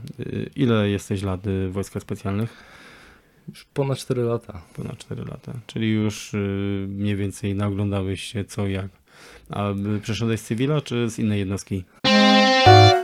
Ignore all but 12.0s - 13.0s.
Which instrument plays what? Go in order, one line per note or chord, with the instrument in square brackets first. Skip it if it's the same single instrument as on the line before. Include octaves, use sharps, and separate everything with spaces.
[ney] G#3 [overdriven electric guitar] C4
[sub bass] G#2 [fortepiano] F#4 [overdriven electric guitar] D5 [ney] F5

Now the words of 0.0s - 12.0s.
Yy, Ile jesteś lat yy, w wojskach specjalnych? Już ponad 4 lata. Ponad 4 lata. Czyli już yy, mniej więcej naoglądałeś się co jak. A y, przeszedłeś z cywila czy z innej jednostki?